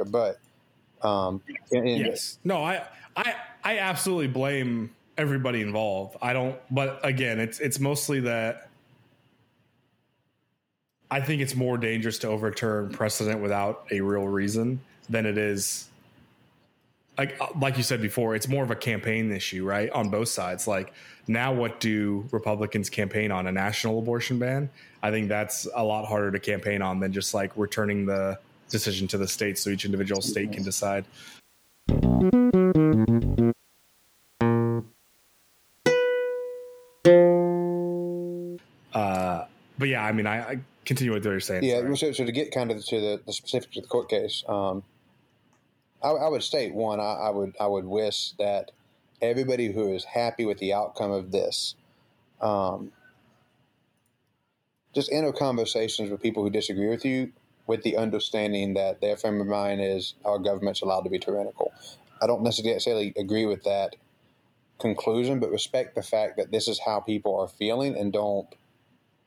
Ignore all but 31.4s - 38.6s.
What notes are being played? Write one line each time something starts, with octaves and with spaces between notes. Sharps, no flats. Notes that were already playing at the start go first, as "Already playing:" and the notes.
D1
B1
F#3
B3
F#3
D#3
A2
A#2
F#1
A#2
A#2
B4
F3